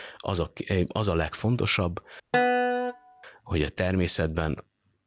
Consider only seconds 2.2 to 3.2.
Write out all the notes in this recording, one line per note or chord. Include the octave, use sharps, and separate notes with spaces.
B3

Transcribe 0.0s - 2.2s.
az a, az a legfontosabb,